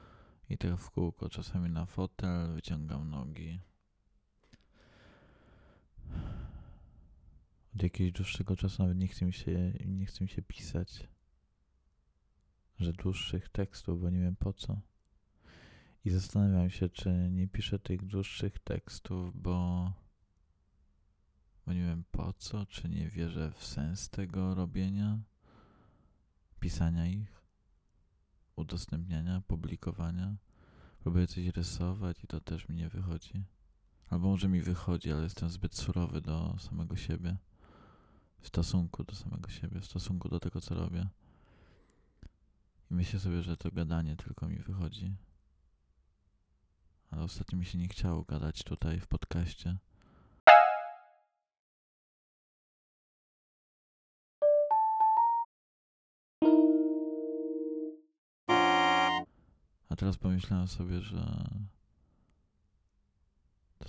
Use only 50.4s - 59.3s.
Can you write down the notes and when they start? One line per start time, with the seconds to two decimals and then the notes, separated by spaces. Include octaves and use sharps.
50.47 D#5 F5 F#5 G#5 E6
54.42 D5
54.71 A5
55.00 A5
55.17 A#5
56.42 D#4 E4 A#4
58.49 F2 C#4 D4 F4 F#5 A#5 C6 D6